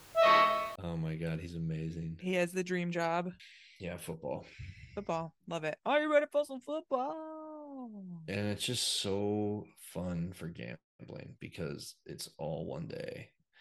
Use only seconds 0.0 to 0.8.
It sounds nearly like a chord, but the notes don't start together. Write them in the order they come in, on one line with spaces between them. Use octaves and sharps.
E5 D#5 C#6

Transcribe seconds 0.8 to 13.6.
oh my god, he's amazing. He has the dream job. Yeah, football. Football, love it. Are you ready for some football? And it's just so fun for gambling because it's all one day.